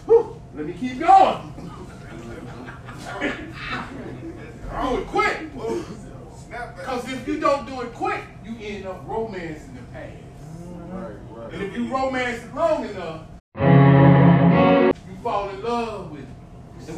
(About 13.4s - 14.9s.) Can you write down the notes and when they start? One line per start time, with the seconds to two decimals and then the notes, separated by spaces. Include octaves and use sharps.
13.57 F2 C#3 E3
14.50 F#3 A#3 B3 C#4 F#4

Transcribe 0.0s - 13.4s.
whew, let me keep going. do it quick. Because if you don't do it quick, you end up romancing the past. Right, right. And if you romance it long enough,